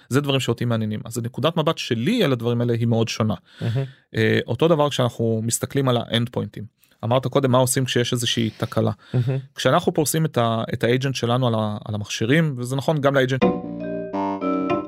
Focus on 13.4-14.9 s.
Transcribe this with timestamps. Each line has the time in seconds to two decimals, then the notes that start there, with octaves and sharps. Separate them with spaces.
13.42 A#1 F#3 B3 F4
13.63 A#1
13.80 G4 D#5
14.13 G2 A5 A#5
14.41 F#2 D#4 D5 E6
14.70 G2 F4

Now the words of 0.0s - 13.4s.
זה דברים שאותי מעניינים. אז נקודת מבט שלי על הדברים האלה היא מאוד שונה. אה, אותו דבר כשאנחנו מסתכלים על האנד פוינטים אמרת קודם מה עושים כשיש איזושהי תקלה כשאנחנו פורסים את, ה, את האג'נט שלנו על, ה, על המכשירים וזה נכון גם לאג'נט